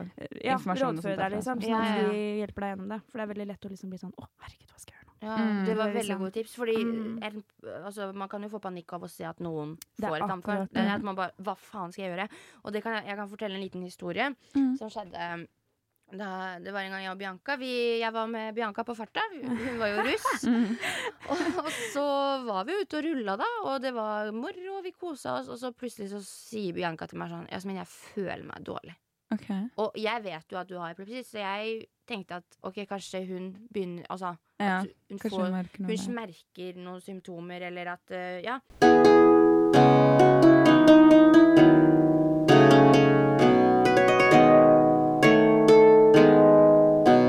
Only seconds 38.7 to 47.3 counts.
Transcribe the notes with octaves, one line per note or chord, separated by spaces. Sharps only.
E3 B3 G#4
G#4
C#3 G#3 B3
F#4
E4
E3 B3 D#4
D#4
D#4
E4
D#3 F#3 B3
C#3 F#3 A3 D#4
C#4
C#4
B2 F#3 B3
B4
C#5
D#5
C#5
D#3 G#3 B3 D#5
D#3 A3 C#5
A4
D#3 G#3 B3
B2 F#3 B3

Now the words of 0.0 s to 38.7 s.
ja, Informasjon rådføre deg, liksom, sånn Ja, at ja, de hjelper deg gjennom det. For det er veldig lett å liksom bli sånn å, herregud, hva skal jeg gjøre nå? Ja, Mm. det var er veldig liksom- gode tips. Fordi Mm. altså, man kan jo få panikk av å se at noen får et anfall. Det at man bare Hva faen skal jeg gjøre? Og det kan, jeg- jeg kan fortelle en liten historie Mm. som skjedde da, det var en gang jeg og Bianca vi, Jeg var med Bianca på farta. Hun var jo russ. og, og så var vi ute og rulla, da, og det var moro, og vi kosa oss. Og så plutselig så sier Bianca til meg sånn Jasmin, jeg føler meg dårlig. Ok. Og jeg vet jo at du har epilepsi, så jeg tenkte at ok, kanskje hun begynner Altså Ja, hun, får, hun merker hun merker noen symptomer, eller at uh, Ja.